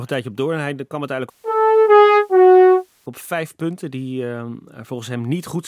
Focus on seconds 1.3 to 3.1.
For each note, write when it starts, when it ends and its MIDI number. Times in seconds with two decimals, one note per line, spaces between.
1.47 1.83 69
1.89 2.19 68
2.32 2.76 66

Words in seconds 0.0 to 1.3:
een tijdje op door en hij kwam uiteindelijk